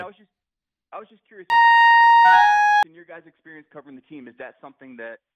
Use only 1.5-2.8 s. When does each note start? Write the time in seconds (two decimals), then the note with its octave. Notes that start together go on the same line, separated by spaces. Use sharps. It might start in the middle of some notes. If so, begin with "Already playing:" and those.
Already playing: A#5
2.24 F#5
2.32 G#5